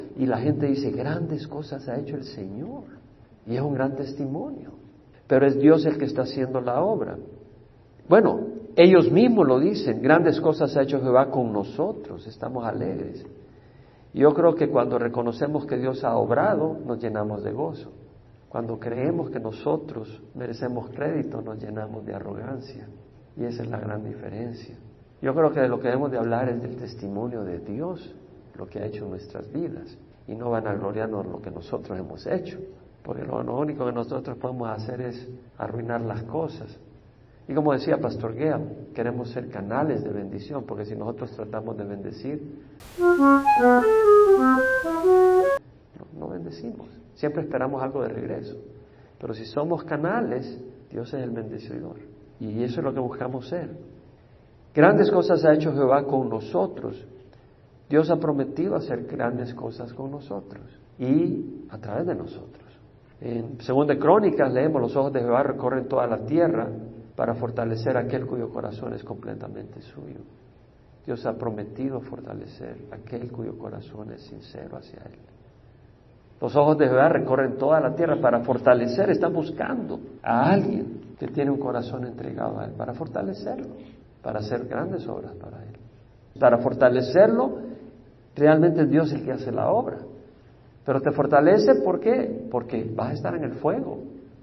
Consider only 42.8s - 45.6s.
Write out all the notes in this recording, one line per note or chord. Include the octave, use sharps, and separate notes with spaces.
F4
C#4
G#5
B3
A4
G#4
G4
C4
C5
E4
F#4
C#5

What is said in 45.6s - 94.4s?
no, no bendecimos. Siempre esperamos algo de regreso. Pero si somos canales, Dios es el bendecidor. Y eso es lo que buscamos ser. Grandes cosas ha hecho Jehová con nosotros. Dios ha prometido hacer grandes cosas con nosotros y a través de nosotros. En Segunda Crónicas leemos, los ojos de Jehová recorren toda la tierra para fortalecer aquel cuyo corazón es completamente suyo. Dios ha prometido fortalecer aquel cuyo corazón es sincero hacia Él. Los ojos de Jehová recorren toda la tierra para fortalecer, están buscando a alguien que tiene un corazón entregado a Él, para fortalecerlo, para hacer grandes obras para Él. Para fortalecerlo, realmente es Dios el que hace la obra. Pero te fortalece, ¿por qué? Porque vas a estar en el fuego.